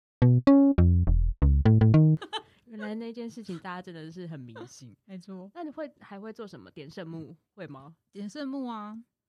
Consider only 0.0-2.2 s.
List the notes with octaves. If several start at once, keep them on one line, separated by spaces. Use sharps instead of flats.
B2
C#4
F2
E1
C#2
A2
A2
D#3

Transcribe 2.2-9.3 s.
原来那件事情大家真的是很迷信， 没错。那你会还会做什么？点圣木会吗？点圣木啊，